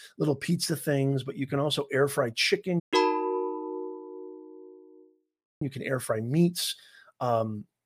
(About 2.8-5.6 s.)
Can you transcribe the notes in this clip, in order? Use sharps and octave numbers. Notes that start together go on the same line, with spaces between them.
D#4 F#4 A#4 A5 B5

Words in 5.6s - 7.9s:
You can air fry meats. Um,